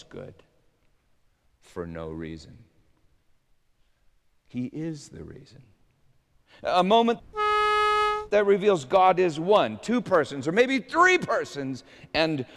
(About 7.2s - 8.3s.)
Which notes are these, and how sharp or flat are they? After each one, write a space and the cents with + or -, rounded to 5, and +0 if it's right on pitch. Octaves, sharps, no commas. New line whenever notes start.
G#4 +25